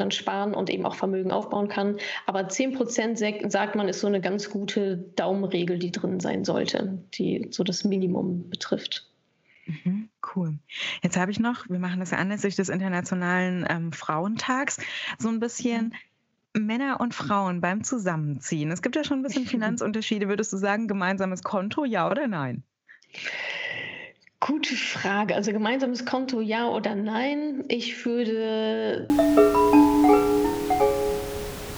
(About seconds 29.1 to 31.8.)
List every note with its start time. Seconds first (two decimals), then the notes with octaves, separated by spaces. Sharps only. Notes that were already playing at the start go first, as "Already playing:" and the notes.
Already playing: D4
29.19 E5
29.37 G#4 B4 E5
29.55 B5
29.73 D4 A5
30.04 F#5
30.09 G#4 B4 G#5
30.44 E4
30.70 F#5
30.80 G#4 C#5 G#5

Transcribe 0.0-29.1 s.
dann sparen und eben auch Vermögen aufbauen kann. Aber 10 Prozent sagt man, ist so eine ganz gute Daumenregel, die drin sein sollte, die so das Minimum betrifft. Mhm, cool. Jetzt habe ich noch, wir machen das ja anlässlich des Internationalen ähm, Frauentags, so ein bisschen Männer und Frauen beim Zusammenziehen. Es gibt ja schon ein bisschen Finanzunterschiede. Würdest du sagen, gemeinsames Konto, ja oder nein? Gute Frage. Also gemeinsames Konto, ja oder nein? Ich würde